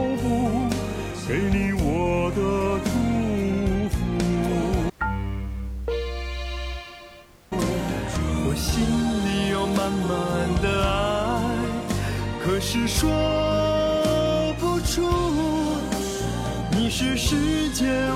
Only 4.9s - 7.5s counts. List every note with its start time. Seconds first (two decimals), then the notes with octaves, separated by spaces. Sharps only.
5.01 B1 G2 A5 F6 A#6
5.88 F4 A#4 D5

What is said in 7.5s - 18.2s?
我心里有满满的爱，可是说不出。你是世间